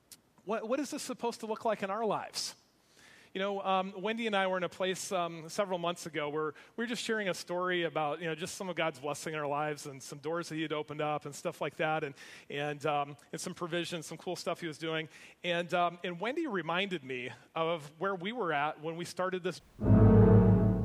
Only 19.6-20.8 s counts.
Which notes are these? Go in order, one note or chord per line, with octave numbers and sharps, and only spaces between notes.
G#1 A2 D#3 F#3 G#3 A3